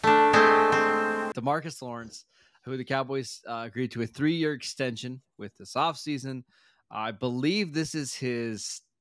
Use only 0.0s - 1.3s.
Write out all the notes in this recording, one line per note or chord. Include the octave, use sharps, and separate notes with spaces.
A3 D4
G#3 A3 C4
C4